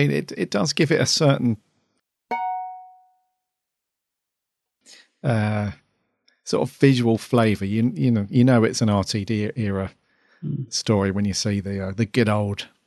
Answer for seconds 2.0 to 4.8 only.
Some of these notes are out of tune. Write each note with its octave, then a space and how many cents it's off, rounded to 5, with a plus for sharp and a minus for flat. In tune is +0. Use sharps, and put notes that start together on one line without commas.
F#5 +0 A#5 +0